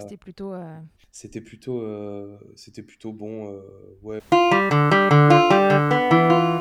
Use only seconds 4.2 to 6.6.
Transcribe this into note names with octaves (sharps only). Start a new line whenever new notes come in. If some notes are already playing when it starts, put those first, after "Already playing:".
F4
G3
D3
G3
D3
F4
G3
D3
B3
E3
F4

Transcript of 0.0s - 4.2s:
C'était plutôt. Euh, c'était plutôt, euh, c'était plutôt bon. Euh, ouais,